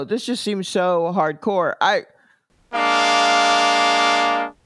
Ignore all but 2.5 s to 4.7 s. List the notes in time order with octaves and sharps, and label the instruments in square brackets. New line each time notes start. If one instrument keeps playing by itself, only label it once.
[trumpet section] G#3 A#3 D4 F5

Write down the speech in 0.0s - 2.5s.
This just seems so hardcore. I